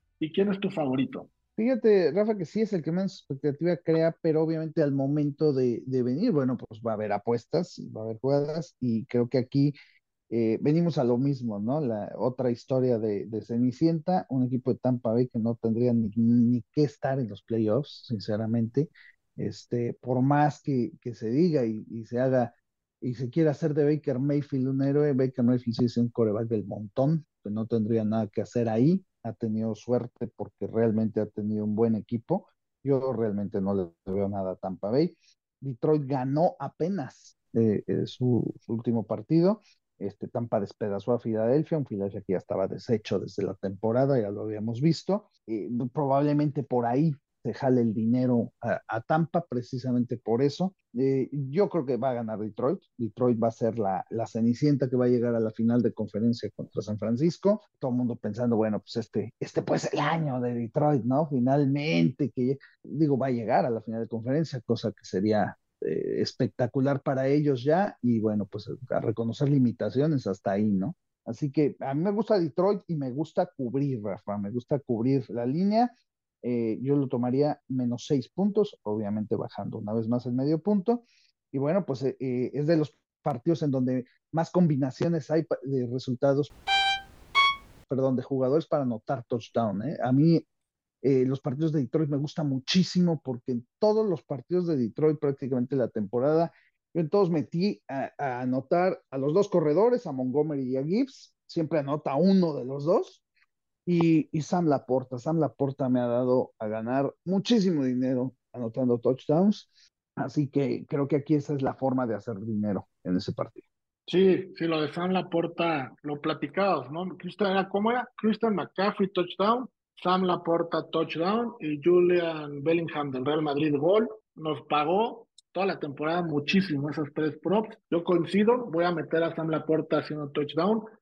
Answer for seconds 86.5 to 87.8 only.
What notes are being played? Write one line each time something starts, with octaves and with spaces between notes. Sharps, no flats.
G5
C#6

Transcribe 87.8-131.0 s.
perdón, de jugadores para anotar touchdown. A mí los partidos de Detroit me gustan muchísimo porque en todos los partidos de Detroit prácticamente la temporada yo entonces metí a, anotar a los dos corredores, a Montgomery y a Gibbs, siempre anota uno de los dos, y, Sam Laporta. Sam Laporta me ha dado a ganar muchísimo dinero anotando touchdowns, así que creo que aquí esa es la forma de hacer dinero en ese partido. Sí, sí, lo de Sam Laporta, lo platicabas, ¿no? Christian, ¿Cómo era? Christian McCaffrey, touchdown, Sam Laporta, touchdown, y Julian Bellingham del Real Madrid, gol. Nos pagó toda la temporada muchísimo esas tres props. Yo coincido, voy a meter a Sam Laporta haciendo touchdown.